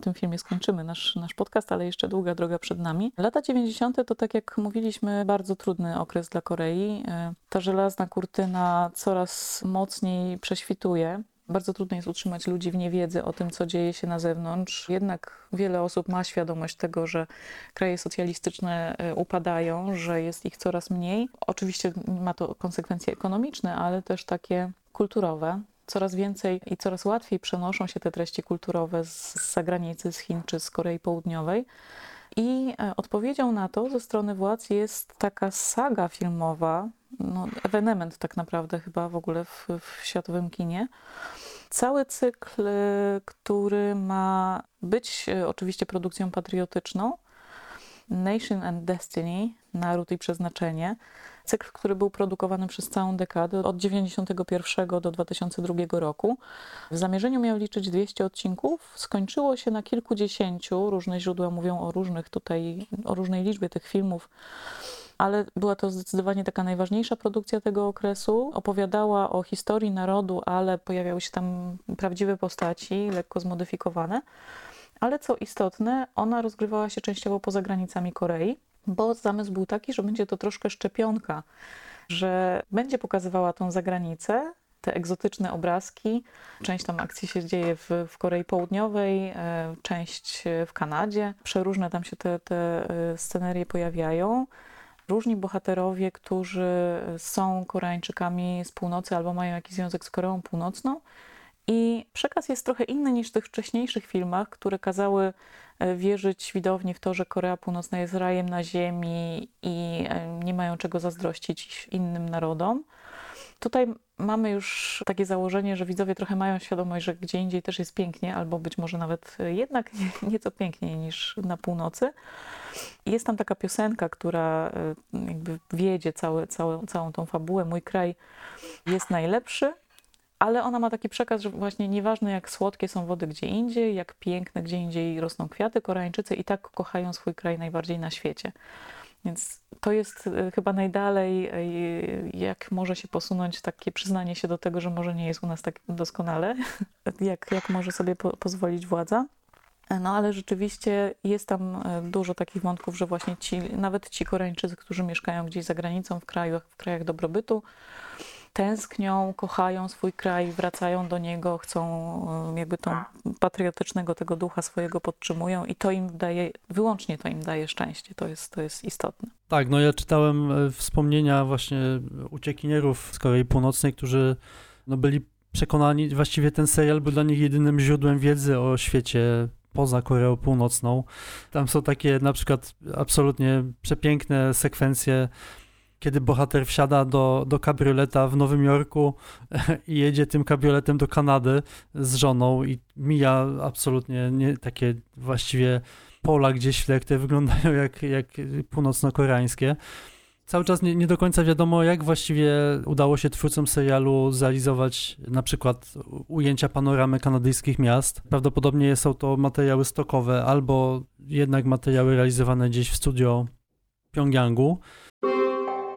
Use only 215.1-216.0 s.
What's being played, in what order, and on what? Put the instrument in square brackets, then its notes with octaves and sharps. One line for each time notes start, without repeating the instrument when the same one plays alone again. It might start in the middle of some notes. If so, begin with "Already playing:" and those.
[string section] C4 C5 [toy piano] G4
[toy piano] G5